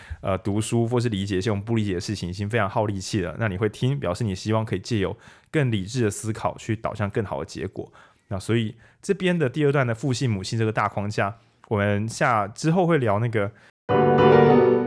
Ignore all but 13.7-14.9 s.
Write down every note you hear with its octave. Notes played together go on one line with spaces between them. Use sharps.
D2 D3 G3 A#3 B4
D2 D3 G3 A#3 B4
A#4
B2 G3 B3 A4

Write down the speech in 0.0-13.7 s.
呃，读书或是理解一些我们不理解的事情已经非常耗力气了。那你会听，表示你希望可以借由更理智的思考去导向更好的结果。那所以这边的第二段的父性母性这个大框架，我们下之后会聊那个